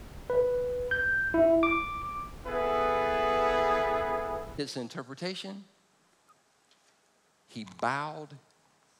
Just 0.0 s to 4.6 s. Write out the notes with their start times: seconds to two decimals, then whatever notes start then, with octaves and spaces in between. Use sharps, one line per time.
0.30 B4
0.91 G6
1.34 E4
1.63 D6
2.45 B3 E4 G#4 A4 B4